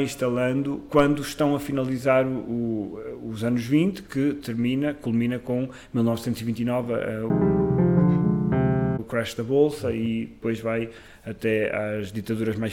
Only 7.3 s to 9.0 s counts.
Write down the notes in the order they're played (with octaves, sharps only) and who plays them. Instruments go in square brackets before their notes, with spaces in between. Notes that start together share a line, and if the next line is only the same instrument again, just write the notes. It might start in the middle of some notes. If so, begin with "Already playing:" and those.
Already playing: [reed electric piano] D2 F3 [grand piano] C3 D#3 G#3
[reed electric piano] D2 [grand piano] G3
[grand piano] G3
[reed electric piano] C3
[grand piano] F3
[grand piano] D3 [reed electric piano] F3
[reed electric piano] G#3
[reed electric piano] D2 [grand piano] C3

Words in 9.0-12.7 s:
o crash da Bolsa, e depois vai até às ditaduras mais